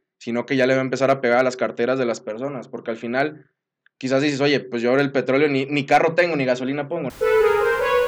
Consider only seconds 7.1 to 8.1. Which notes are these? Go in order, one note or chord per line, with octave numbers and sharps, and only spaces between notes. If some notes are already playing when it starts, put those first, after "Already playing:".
A4 B4
G#4 A#4
A#4 C5
B4 C#5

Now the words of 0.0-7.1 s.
sino que ya le va a empezar a pegar a las carteras de las personas, porque al final quizás dices, oye, pues yo ahora el petróleo ni, ni carro tengo, ni gasolina pongo,